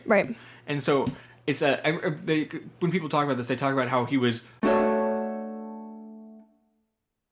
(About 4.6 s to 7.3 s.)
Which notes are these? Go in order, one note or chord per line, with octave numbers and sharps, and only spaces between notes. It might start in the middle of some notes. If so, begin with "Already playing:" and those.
A3 D4 F#4 A4 C#5